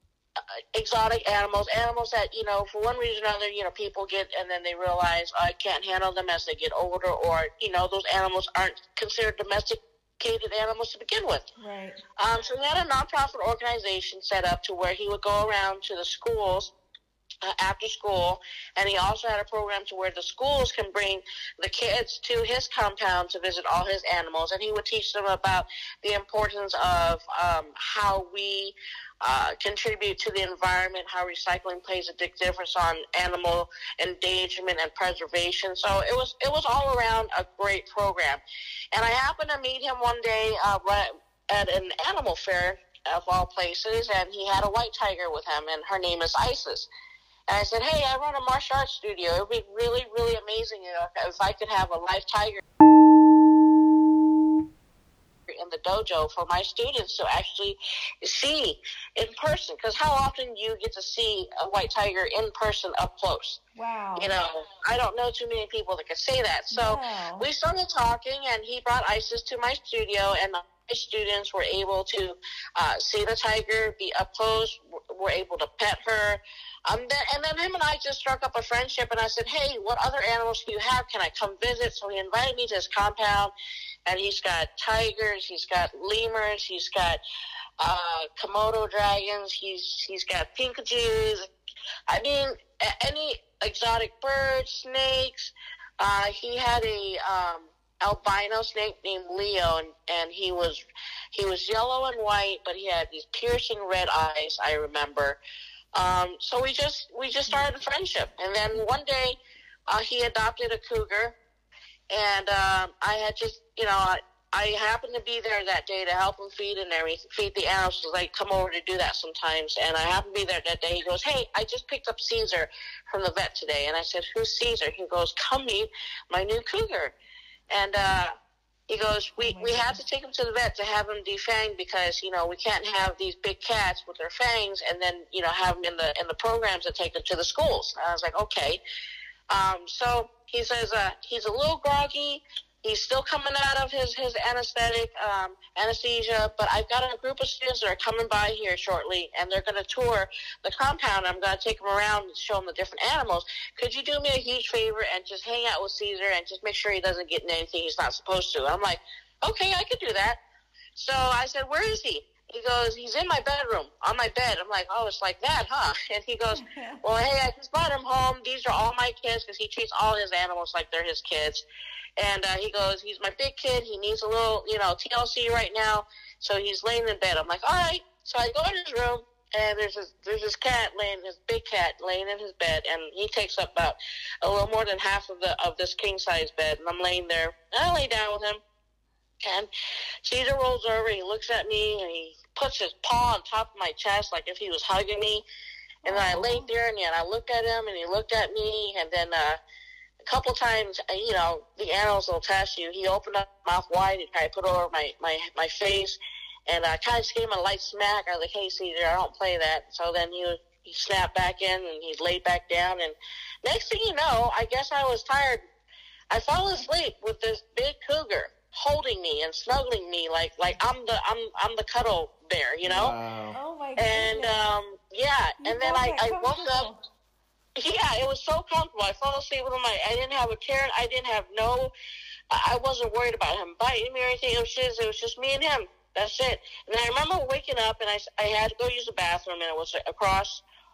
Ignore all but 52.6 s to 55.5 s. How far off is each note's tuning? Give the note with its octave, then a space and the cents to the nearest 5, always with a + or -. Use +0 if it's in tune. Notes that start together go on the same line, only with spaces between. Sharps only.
D#4 +0 A5 +0